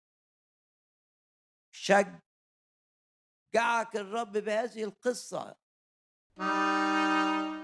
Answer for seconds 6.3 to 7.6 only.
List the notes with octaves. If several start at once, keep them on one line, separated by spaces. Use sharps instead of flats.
G3 D#4